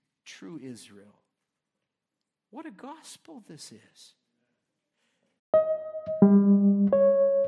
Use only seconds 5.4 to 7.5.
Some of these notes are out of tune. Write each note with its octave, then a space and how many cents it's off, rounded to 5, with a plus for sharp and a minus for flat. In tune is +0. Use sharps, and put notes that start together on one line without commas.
D#5 +20
G3 +35
C#5 -5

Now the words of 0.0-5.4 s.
true Israel. What a gospel this is.